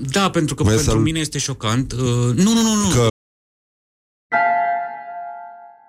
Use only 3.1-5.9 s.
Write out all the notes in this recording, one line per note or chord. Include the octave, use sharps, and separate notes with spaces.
F5 G#5 A5 F6 G6 B6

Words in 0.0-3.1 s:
Da, pentru că Vrei pentru să mine este șocant. Uh, nu, nu, nu, nu, că...